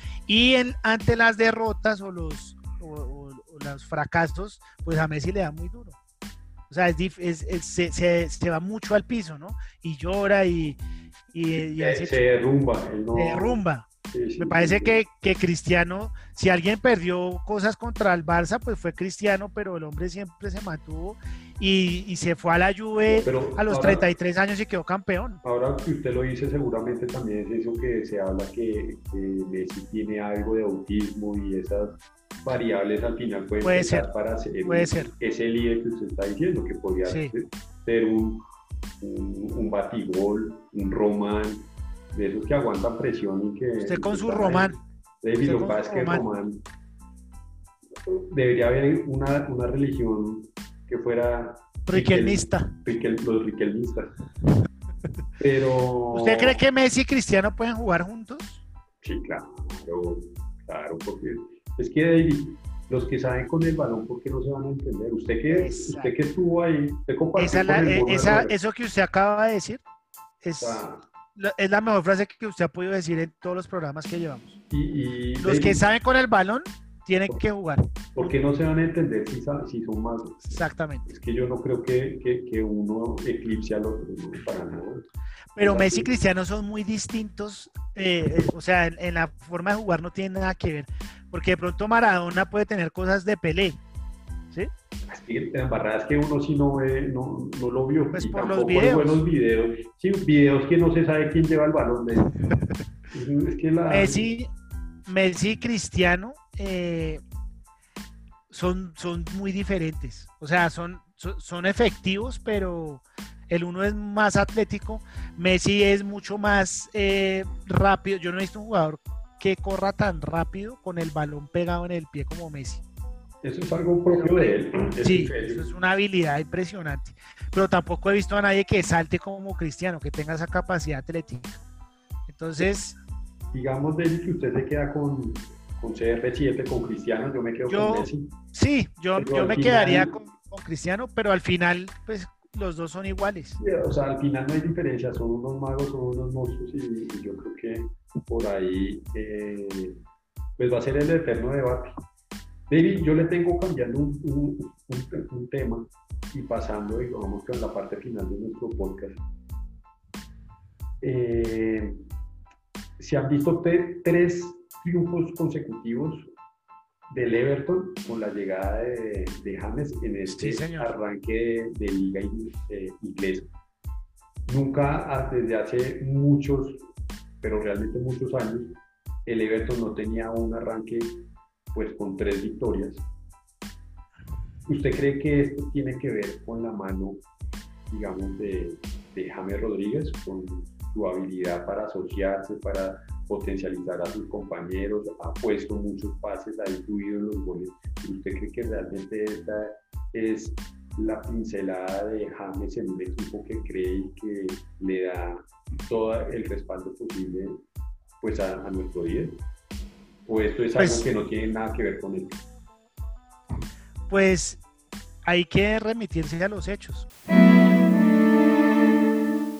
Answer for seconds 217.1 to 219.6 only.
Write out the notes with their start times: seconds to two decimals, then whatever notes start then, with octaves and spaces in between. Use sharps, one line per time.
217.27 F#3 G3 A3 B3 E4
217.91 A3 D4 D#4 A4